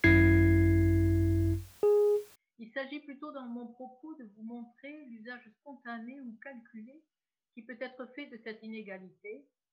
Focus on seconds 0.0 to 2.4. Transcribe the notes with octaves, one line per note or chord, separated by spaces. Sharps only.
G#1 F#2 E4 G#6 C7
G#4